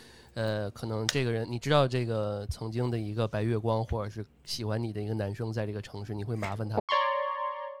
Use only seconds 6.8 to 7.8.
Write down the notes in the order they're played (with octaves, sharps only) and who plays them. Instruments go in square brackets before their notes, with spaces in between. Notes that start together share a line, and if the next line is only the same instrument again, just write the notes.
[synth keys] C#5 D5 A#5 C6 C#6